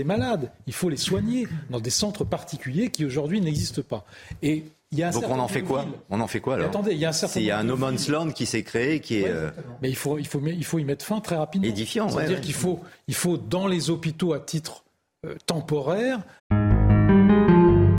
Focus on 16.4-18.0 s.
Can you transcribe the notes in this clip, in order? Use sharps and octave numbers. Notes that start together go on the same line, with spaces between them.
G#2
G#1
G#2
G3
G#3
F3
G1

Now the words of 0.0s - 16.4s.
malades. Il faut les soigner dans des centres particuliers qui aujourd'hui n'existent pas. Et il y a un Donc on en fait quoi On en fait quoi alors Attendez, il y a un certain. Il y a un no man's land qui s'est créé, qui est. Euh, Mais il faut, il faut, il faut y mettre fin très rapidement. Édifiant. C'est-à-dire ouais, qu'il faut, il faut dans les hôpitaux à titre euh, temporaire